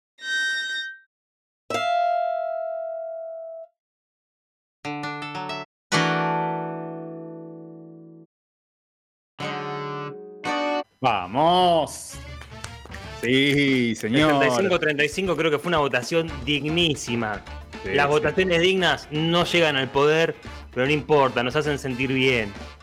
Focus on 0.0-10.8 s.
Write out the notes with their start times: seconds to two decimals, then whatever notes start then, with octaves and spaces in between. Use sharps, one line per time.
0.22 G6 A#6
1.70 E5 F5
4.85 D3
5.03 D4
5.22 A4
5.35 F#3
5.49 E5
5.92 E3 A3 D4 F#4 A#4 B4
9.40 D3 F#3 G#3 D#4
10.45 B3 D4 D#4 F#4 D5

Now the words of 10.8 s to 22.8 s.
Vamos. Sí, señor. 35-35 creo que fue una votación dignísima. Las votaciones dignas no llegan al poder, pero no importa, nos hacen sentir bien.